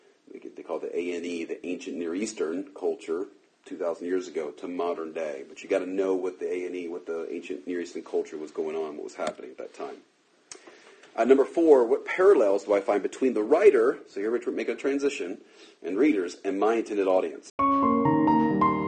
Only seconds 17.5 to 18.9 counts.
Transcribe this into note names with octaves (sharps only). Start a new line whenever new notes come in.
C#4 C#6
A#3 C6
D#3 A#5
A#3 A#5
G3
C6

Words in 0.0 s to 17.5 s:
they call it the ANE, the ancient Near Eastern culture, 2,000 years ago, to modern day. But you got to know what the ANE, what the ancient Near Eastern culture was going on, what was happening at that time. Uh, number four, what parallels do I find between the writer, so here we're making a transition, and readers, and my intended audience.